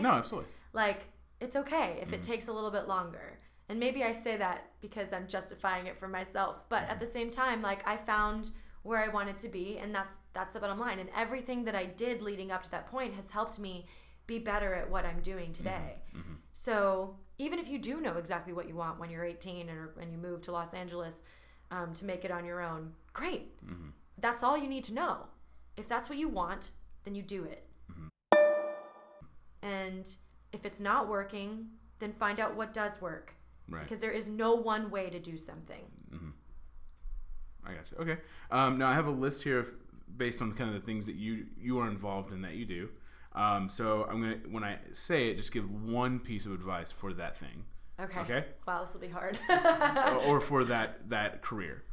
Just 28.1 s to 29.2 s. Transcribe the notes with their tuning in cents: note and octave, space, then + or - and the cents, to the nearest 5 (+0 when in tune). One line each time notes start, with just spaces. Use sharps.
D5 +20